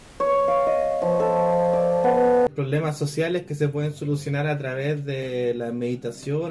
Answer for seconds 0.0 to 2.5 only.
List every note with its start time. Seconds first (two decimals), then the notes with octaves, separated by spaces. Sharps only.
0.20 C#5
0.48 F5
0.67 D#5
1.02 F3
1.20 A4
1.73 D5
2.04 B3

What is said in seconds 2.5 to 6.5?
problemas sociales que se pueden solucionar a través de la meditación